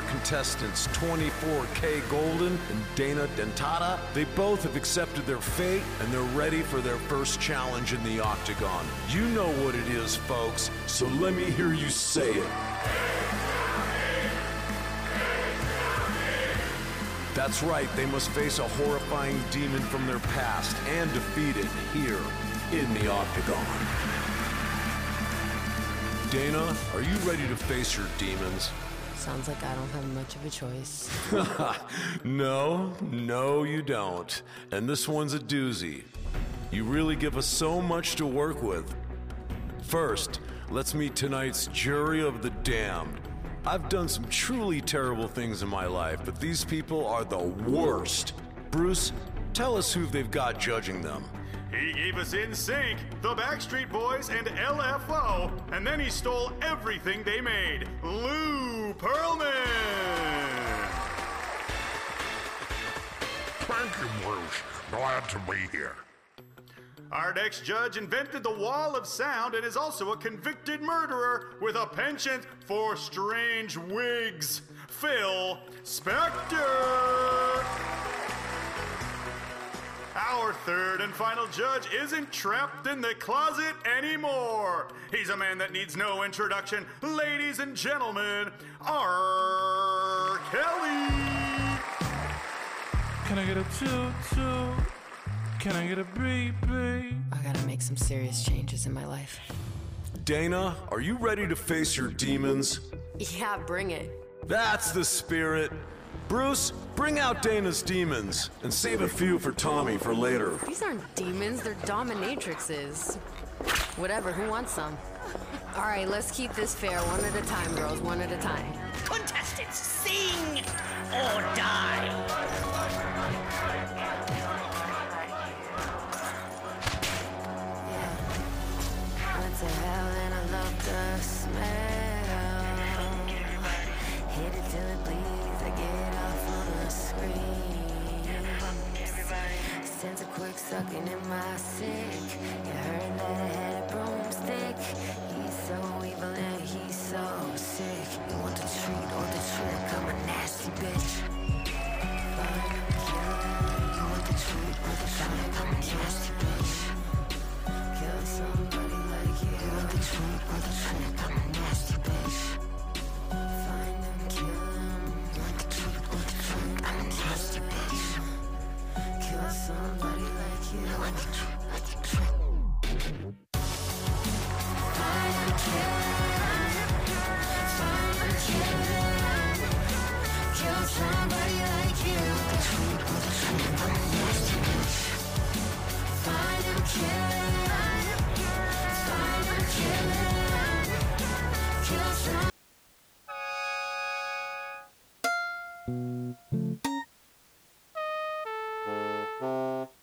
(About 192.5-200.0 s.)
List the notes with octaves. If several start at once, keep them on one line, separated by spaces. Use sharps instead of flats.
C#5 F#5 G#5 D#6
F5
B2
C#3 F3 A3
C#4 A#5
D#5
A4
G#2
C3